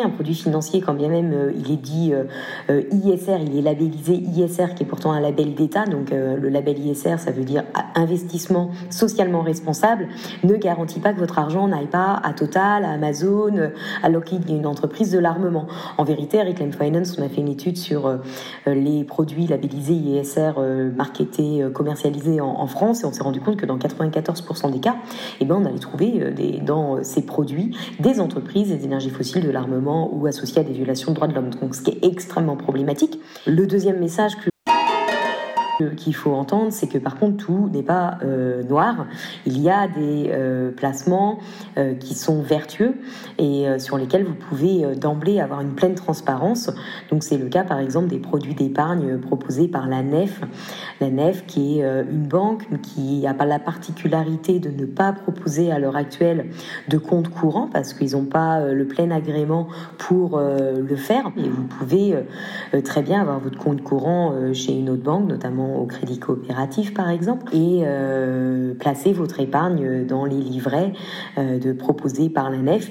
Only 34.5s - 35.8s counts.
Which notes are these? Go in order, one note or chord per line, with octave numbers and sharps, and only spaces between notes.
D#4 E5 G#5 A#5
G#4 A4 A5
D5 D#5
C5 D#5
A#5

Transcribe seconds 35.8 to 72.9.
qu'il faut entendre, c'est que par contre, tout n'est pas euh, noir. Il y a des placements qui sont vertueux et sur lesquels vous pouvez d'emblée avoir une pleine transparence. Donc, c'est le cas, par exemple, des produits d'épargne proposés par la NEF. La NEF, qui est une banque qui n'a pas la particularité de ne pas proposer à l'heure actuelle de compte courant parce qu'ils n'ont pas euh, le plein agrément pour euh, le faire. Et vous pouvez euh, très bien avoir votre compte courant chez une autre banque, notamment au Crédit Coopératif par exemple, et placer votre épargne dans les livrets de proposés par la nef.